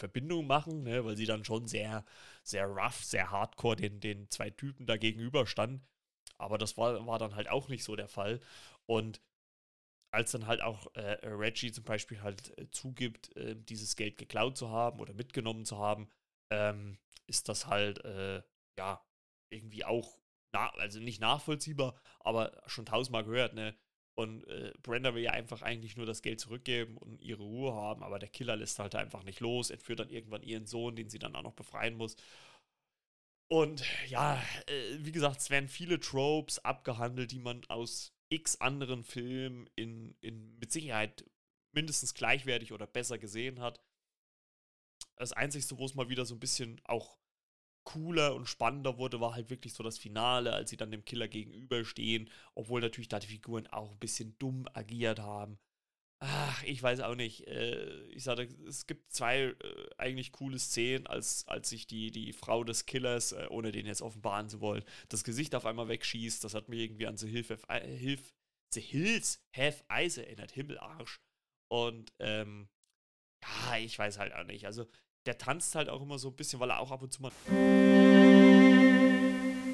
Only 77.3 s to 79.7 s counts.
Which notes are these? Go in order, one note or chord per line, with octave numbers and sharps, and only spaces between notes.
G3 C4